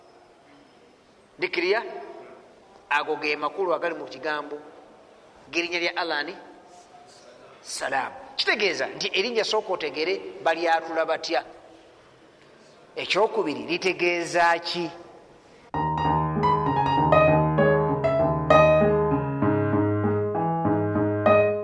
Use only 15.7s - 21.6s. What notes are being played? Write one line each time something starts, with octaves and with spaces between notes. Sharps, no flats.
D#2 A#5
A#5
D#2
G#3
B5
C#3 A#5
G#5
A#5
D#2
D#5
D#2
G#3 C#5
C#3
E5
D#2
D#2 D#5
G#3
C#3
G#2
G#2
G#3
E3
G#2
G#2
G#3 D#5